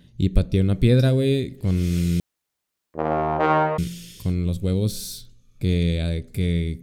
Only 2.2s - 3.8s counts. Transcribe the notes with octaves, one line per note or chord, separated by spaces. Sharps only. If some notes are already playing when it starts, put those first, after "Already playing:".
D#2
D#3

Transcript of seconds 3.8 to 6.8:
con los huevos que, que,